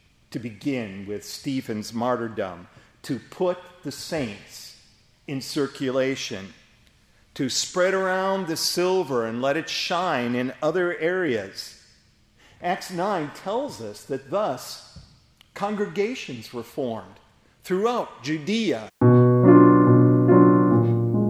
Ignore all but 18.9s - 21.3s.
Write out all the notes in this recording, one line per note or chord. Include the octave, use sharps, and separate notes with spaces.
B2
F#3 D4 F4
B2
F#3 D4 F4
A#2
G#3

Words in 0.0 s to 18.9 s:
to begin with Stephen's martyrdom, to put the saints in circulation, to spread around the silver and let it shine in other areas. Acts 9 tells us that thus congregations were formed throughout Judea